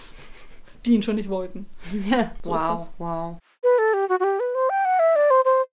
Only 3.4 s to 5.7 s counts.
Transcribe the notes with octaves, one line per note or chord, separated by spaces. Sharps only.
B4
A4
G4
F#4
F#4
G4
B4
C5
G5
F#5
E5
D5
C5
C5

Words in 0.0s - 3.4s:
Die ihn schon nicht wollten. So wow, wow.